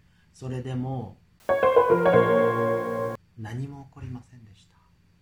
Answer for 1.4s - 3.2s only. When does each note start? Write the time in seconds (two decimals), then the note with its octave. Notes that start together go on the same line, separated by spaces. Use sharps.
1.49 C#5
1.63 C5
1.76 B4
1.90 F3 A#4
2.06 C#5
2.13 A#1 C5